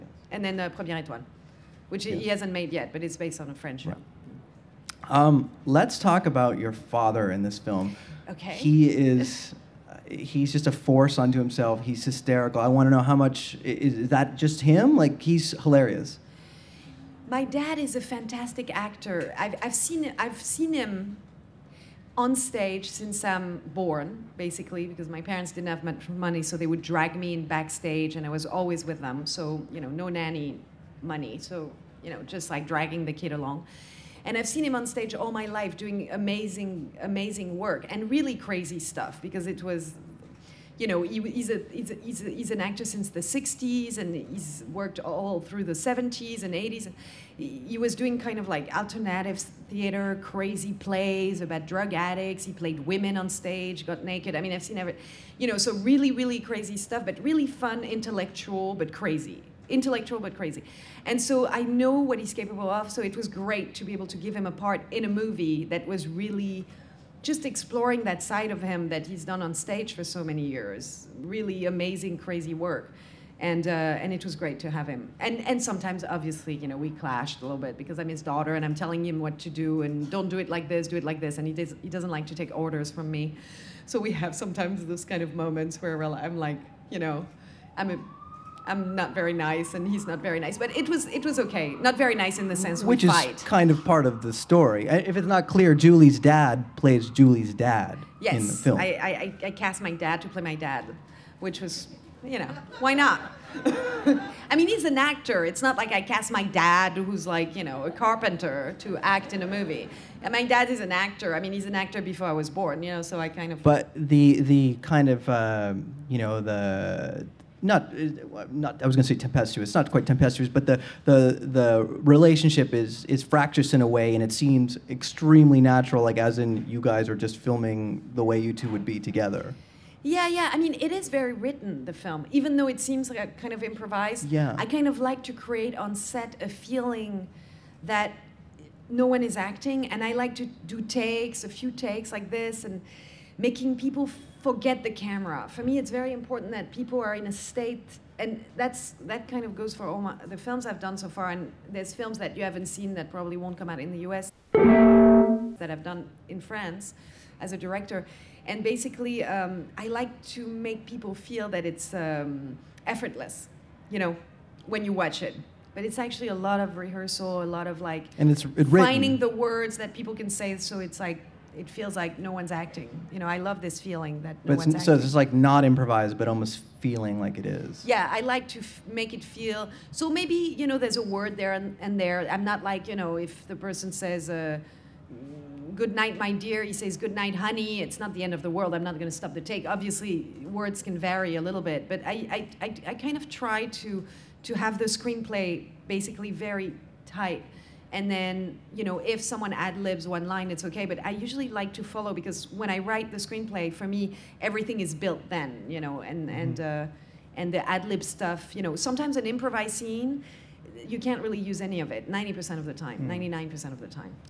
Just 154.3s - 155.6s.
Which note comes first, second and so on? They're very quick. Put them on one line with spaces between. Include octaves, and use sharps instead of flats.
A4 G4 A#3 E5